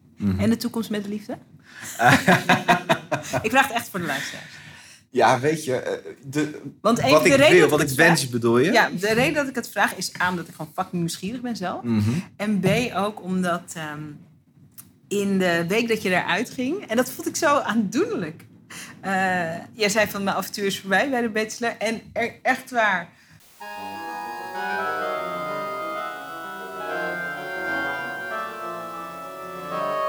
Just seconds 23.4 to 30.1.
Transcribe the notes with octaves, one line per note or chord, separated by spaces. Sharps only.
G#3 G#5 A#5
G2
E3
B3
A#2
F#3
G3 F#5 G#5
G#2 G5
E5 F#5
D#3
F#3 D#5 F5
F2
D3
G3
C3
E3
G#3 E5 F#5
C#3
E3
G3
F#2
D#3
G#5
F3 F5 G5
F2
D3
F#3 F5 G5
E2
C#3
B3
A#2
F#3 F5
A3 D5 E5
A#2
F3
E3
F2
C#3
F#3
F2
D3
D5
G3 C#5 D#5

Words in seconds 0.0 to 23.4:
Mhm. En de toekomst met de liefde? ik vraag het echt voor de luisteraars. Ja, weet je, eh, de, Want even wat de ik reden wil, wat ik ik het vraag- wens, bedoel je? Ja, de reden dat ik het vraag is aan dat ik gewoon fucking nieuwsgierig ben zelf. Mhm. En B ook omdat ehm, in de week dat je eruit ging, en dat vond ik zo aandoenlijk. Eh, jij zei van mijn avontuur is voorbij bij de Bachelor. En er echt waar